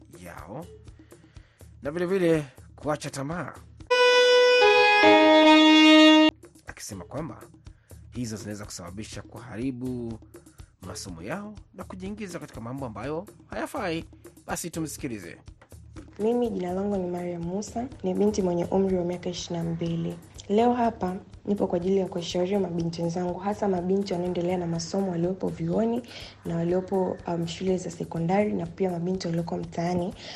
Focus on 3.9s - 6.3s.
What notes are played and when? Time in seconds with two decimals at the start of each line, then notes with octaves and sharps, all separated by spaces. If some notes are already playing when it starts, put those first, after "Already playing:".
Already playing: B4
4.61 G#4
5.03 D#4
5.44 D#4